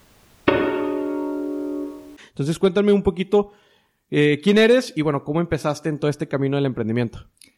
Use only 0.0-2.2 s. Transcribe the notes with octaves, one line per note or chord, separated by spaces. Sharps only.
D4 F#4 G#4 A#4 C#5 D#5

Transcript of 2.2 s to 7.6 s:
Entonces cuéntame un poquito eh, quién eres y bueno, cómo empezaste en todo este camino del emprendimiento.